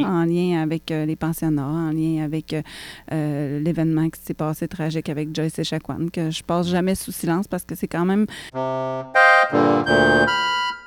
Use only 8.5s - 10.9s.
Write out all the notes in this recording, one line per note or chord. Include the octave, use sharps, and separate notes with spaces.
C3
C5 D#5 F5 G5
G2 A#2 D3
D2 A#2 G6
B5 F6